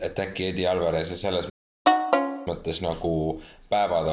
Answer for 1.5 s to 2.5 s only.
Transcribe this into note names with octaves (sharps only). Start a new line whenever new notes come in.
D#4 F#4
C#4 F4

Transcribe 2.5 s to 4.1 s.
mõttes nagu päevad